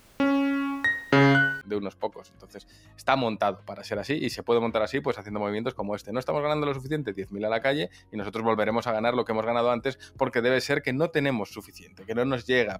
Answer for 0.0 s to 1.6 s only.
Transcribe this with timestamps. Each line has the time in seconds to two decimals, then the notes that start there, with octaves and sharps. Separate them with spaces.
0.20 C#4
0.84 A#6
1.12 C#3
1.35 F#6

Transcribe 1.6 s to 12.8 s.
unos pocos. Entonces, está montado para ser así y se puede montar así pues haciendo movimientos como este. No estamos ganando lo suficiente, 10.000 a la calle, y nosotros volveremos a ganar lo que hemos ganado antes porque debe ser que no tenemos suficiente, que no nos llega